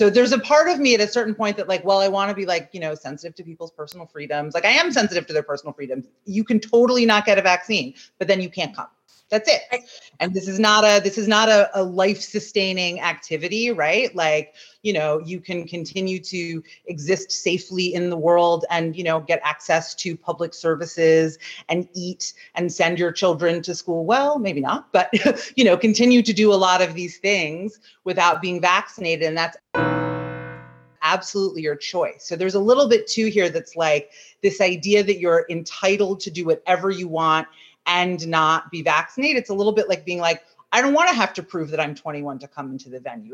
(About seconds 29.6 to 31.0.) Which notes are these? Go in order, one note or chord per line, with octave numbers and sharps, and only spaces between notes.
B1 E3 C#4 B4